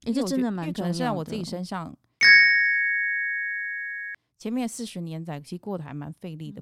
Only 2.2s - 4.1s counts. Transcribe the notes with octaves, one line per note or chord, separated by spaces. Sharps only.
G#6 A#6 C#7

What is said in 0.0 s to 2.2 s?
也就真的蛮重要的。因为可能是在我自己身上，